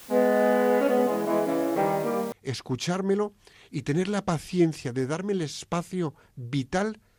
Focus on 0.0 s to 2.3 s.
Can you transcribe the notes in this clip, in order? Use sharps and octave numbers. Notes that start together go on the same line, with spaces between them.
G#3 B3
C#4
G#3 B3
E3 G#3
E3 G#3
C#3 E3
D#3 G3
G3 A#3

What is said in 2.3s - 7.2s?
Escuchármelo y tener la paciencia de darme el espacio vital